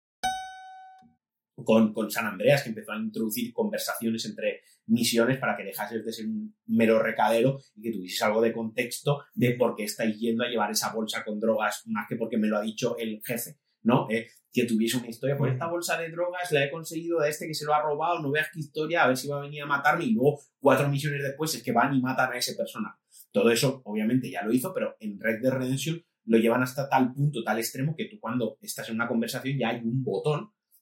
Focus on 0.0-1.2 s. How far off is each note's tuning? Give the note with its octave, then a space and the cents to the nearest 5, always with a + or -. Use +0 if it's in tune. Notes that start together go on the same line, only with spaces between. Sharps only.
F#5 +35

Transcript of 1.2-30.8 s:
con, con, San Andreas, que empezó a introducir conversaciones entre misiones para que dejases de ser un mero recadero y que tuvieses algo de contexto de por qué estáis yendo a llevar esa bolsa con drogas, más que porque me lo ha dicho el jefe, ¿no? Eh, que tuviese una historia, pues esta bolsa de drogas la he conseguido de este que se lo ha robado, no veas qué historia, a ver si va a venir a matarme y luego cuatro misiones después es que van y matan a ese personaje. Todo eso, obviamente, ya lo hizo, pero en Red Dead Redemption lo llevan hasta tal punto, tal extremo, que tú cuando estás en una conversación ya hay un botón